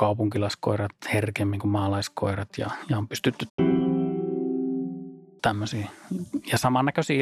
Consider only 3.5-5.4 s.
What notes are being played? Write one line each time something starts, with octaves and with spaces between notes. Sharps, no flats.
E3 F#3 C4 E4 F#4 G4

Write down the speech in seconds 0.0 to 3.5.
kaupunkilaiskoirat herkemmin kuin maalaiskoirat? Ja, ja on pystytty